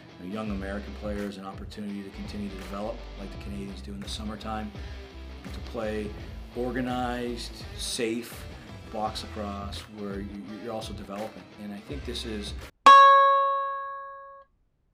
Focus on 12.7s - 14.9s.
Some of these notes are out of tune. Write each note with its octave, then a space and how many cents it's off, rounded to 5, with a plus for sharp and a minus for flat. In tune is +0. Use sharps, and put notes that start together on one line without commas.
C#5 -10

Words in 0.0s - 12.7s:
young American players an opportunity to continue to develop like the Canadians do in the summertime, to play organized, safe box lacrosse where you're also developing. And I think this is